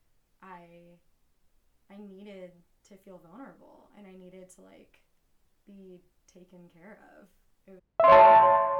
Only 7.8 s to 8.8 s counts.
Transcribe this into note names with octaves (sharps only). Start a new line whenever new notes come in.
C#5 E5 A5 C6